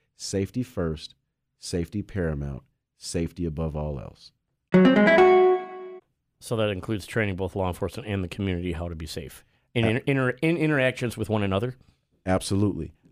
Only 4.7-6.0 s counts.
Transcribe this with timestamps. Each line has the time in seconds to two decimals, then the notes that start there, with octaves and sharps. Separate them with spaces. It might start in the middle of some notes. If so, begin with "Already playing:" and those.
4.74 F#3
4.85 C4
4.96 G#3
5.07 E4
5.18 F#4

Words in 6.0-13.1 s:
So that includes training both law enforcement and the community how to be safe in, inter- in interactions with one another. Absolutely.